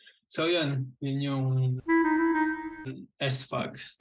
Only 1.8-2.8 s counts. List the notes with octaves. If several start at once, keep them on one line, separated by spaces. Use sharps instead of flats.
E4
D#4
E4
D#4